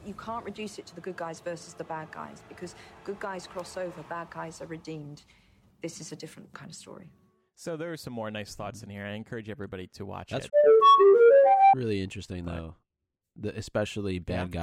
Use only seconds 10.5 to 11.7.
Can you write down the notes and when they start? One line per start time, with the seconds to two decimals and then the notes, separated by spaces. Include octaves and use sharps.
10.54 D5
10.65 A4
10.81 C#6
10.99 G4
11.13 A#4
11.29 C#5
11.45 G5
11.57 G5